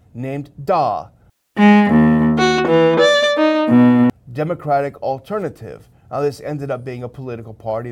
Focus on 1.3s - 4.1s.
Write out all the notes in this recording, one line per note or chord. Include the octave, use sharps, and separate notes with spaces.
G#3
D#2
F#4
E3
D5
D#4
B2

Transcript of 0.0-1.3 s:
named DA,